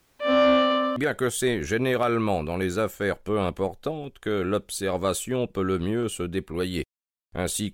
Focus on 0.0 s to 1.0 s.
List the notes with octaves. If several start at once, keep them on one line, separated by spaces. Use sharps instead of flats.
C4 D5